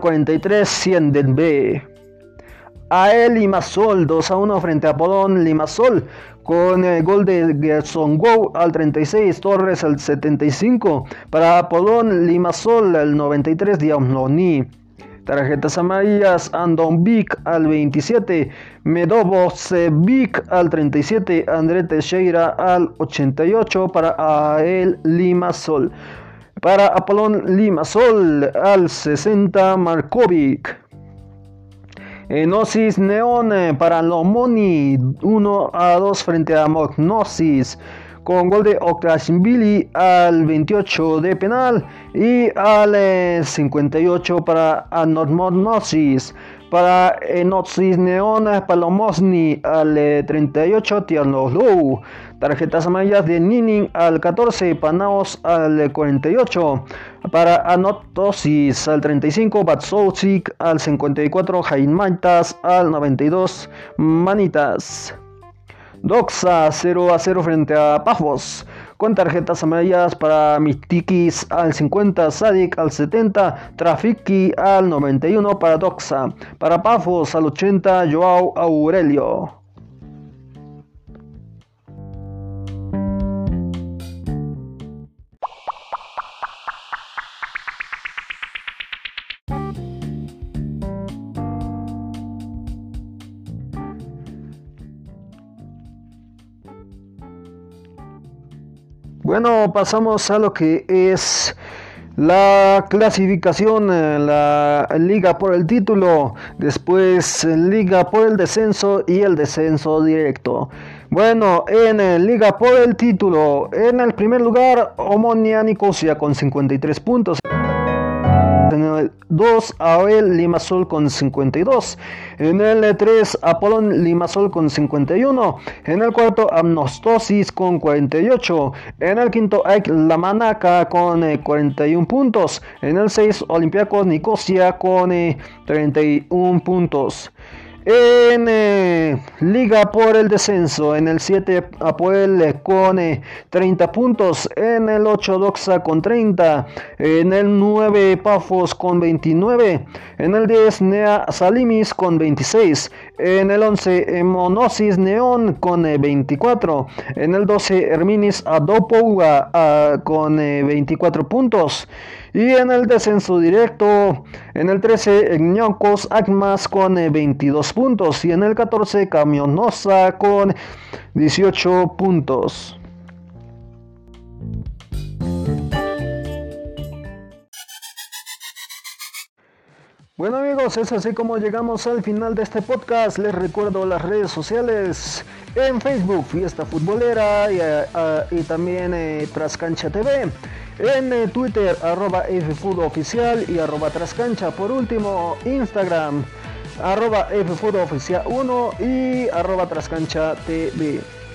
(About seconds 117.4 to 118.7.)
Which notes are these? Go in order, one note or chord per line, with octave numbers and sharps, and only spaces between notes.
C#5
D#2 D#3 G#3 B3 B4
B4 C#5
D#5
F#2 C#3 F#3 A3 F#5
E5
F#5